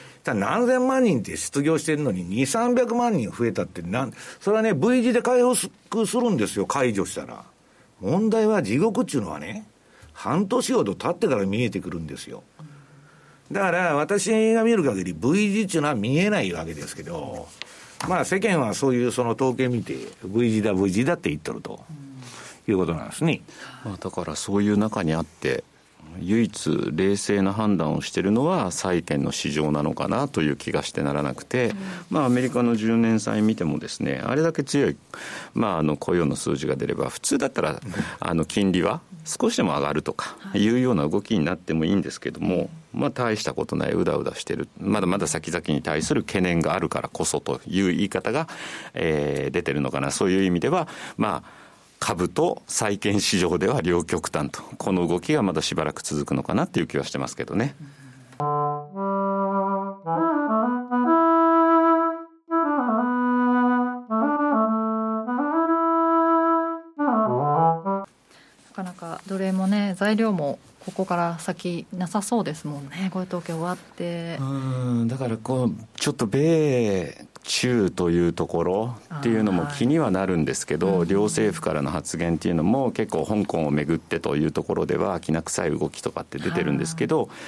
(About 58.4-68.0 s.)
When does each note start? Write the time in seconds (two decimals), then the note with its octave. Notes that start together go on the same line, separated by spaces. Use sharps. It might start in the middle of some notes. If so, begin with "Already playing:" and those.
Already playing: D3
58.88 G3
60.04 E3
60.18 E4
60.33 D4
60.48 A3
60.63 B3
60.90 B3
61.06 E4
62.50 E4
62.64 D4
62.79 B3
62.88 A3
62.98 B3
64.09 A3
64.23 D4
64.37 D4
64.53 A3
64.67 A3
65.25 B3
65.39 D4
65.54 E4
65.67 E4
66.98 D4
67.08 B3
67.13 A3
67.27 B2
67.41 D3
67.56 E3
67.84 G3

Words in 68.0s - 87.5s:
なかなか奴隷もね、材料もここから先なさそうですもんね、こういう統計終わって。うんだからこう、ちょっと米中というところっていうのも気にはなるんですけど、両政府からの発言っていうのも結構香港をめぐってというところではきな臭い動きとかって出てるんですけど、